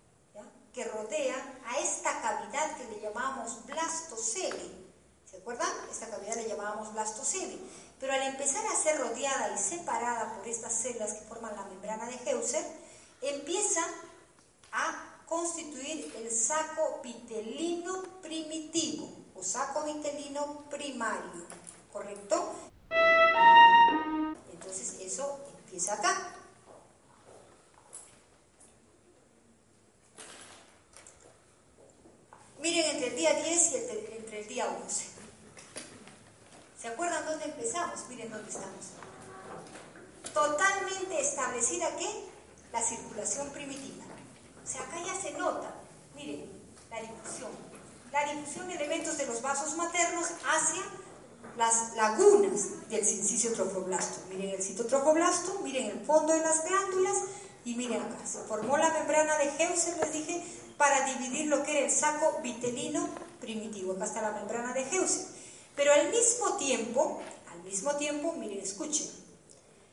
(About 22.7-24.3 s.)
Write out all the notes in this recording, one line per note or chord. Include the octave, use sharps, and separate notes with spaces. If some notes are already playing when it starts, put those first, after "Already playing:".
E5
A#5
D#4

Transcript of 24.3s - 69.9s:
Entonces eso empieza acá. Miren, entre el día 10 y entre el día 11. ¿Se acuerdan dónde empezamos? Miren dónde estamos. Totalmente establecida ¿qué? La circulación primitiva. O sea, acá ya se nota. Miren, la difusión. La difusión de elementos de los vasos maternos hacia las lagunas del sincicio trofoblasto. Miren el citotrofoblasto, miren el fondo de las glándulas y miren acá. Se formó la membrana de Heuser, les dije, para dividir lo que era el saco vitelino primitivo. Acá está la membrana de Heuser. Pero al mismo tiempo, al mismo tiempo, miren, escuchen.